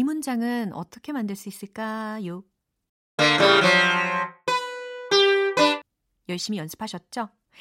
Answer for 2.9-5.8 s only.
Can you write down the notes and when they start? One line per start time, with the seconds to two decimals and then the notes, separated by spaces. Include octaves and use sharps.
3.19 D3 A#3
3.38 A2 C#3 G3
3.61 F3 F#3
4.48 B4
5.11 G4
5.57 D4 B4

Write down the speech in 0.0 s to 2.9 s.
문장은 어떻게 만들 수 있을까요?